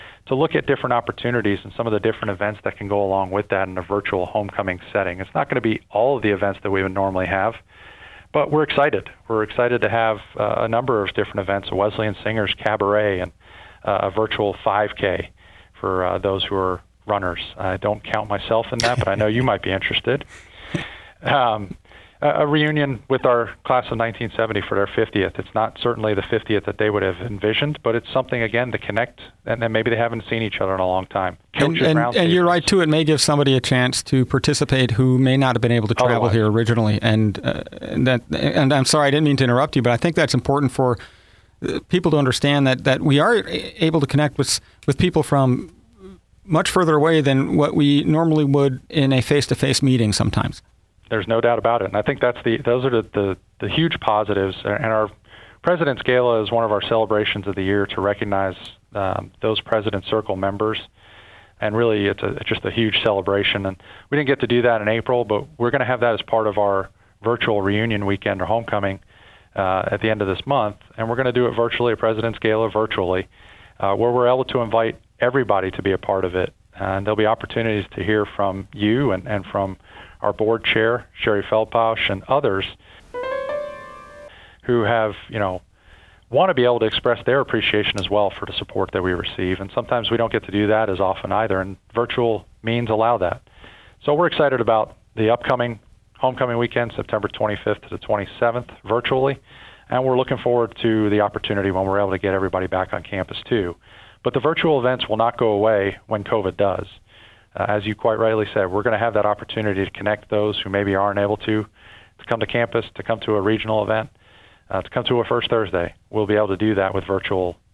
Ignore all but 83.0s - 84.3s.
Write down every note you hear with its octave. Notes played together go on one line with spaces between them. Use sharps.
B4
C5
C#5
D5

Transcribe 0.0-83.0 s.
to look at different opportunities and some of the different events that can go along with that in a virtual homecoming setting. It's not going to be all of the events that we would normally have, but we're excited. We're excited to have uh, a number of different events: Wesleyan Singers Cabaret and uh, a virtual 5K for uh, those who are runners. I don't count myself in that, but I know you might be interested. Um, a reunion with our class of 1970 for their 50th. It's not certainly the 50th that they would have envisioned, but it's something again to connect, and then maybe they haven't seen each other in a long time. And, and, and, you're right too. It may give somebody a chance to participate who may not have been able to travel Otherwise. here originally. And, uh, and that. And I'm sorry, I didn't mean to interrupt you, but I think that's important for uh, people to understand that that we are able to connect with with people from much further away than what we normally would in a face-to-face meeting sometimes. There's no doubt about it, and I think that's the those are the the, the huge positives. And our President's Gala is one of our celebrations of the year to recognize um, those President's Circle members. And really, it's, a, it's just a huge celebration. And we didn't get to do that in April, but we're going to have that as part of our virtual reunion weekend or homecoming uh, at the end of this month. And we're going to do it virtually, a President's Gala virtually, uh, where we're able to invite everybody to be a part of it. And there'll be opportunities to hear from you and, and from our board chair, Sherry Feldpausch, and others